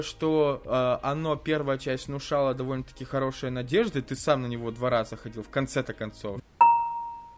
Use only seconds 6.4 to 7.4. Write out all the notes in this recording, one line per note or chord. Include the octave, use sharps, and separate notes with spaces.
A#5